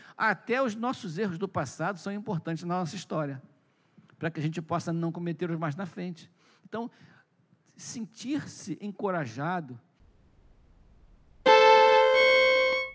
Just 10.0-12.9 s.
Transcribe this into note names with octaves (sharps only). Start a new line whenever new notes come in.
A4 C5 A5
C#6